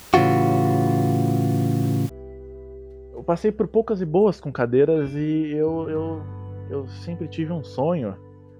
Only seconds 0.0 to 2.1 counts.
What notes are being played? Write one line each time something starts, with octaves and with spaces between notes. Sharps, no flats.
A2 C#3 E3 F4 F#4